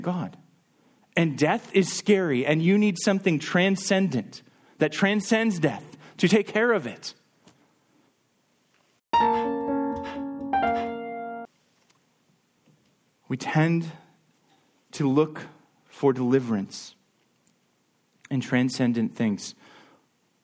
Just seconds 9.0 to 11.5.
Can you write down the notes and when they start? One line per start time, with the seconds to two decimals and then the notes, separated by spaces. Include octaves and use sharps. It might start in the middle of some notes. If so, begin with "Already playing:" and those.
9.13 A#5
9.20 A#3 A5
9.44 C#4
9.68 C#4
9.91 C#4
10.15 C#4
10.39 C#4
10.53 G5
10.62 A#3 F5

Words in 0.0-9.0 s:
God. And death is scary, and you need something transcendent that transcends death to take care of it.